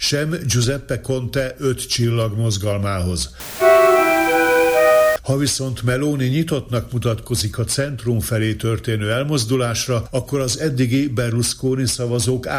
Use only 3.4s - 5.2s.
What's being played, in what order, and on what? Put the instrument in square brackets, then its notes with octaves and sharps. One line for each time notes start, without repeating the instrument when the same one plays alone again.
[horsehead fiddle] F#4 G4 [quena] E5
[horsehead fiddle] E4 G5
[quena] B4
D#5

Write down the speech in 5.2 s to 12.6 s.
Ha viszont Meloni nyitottnak mutatkozik a centrum felé történő elmozdulásra, akkor az eddigi Berlusconi szavazók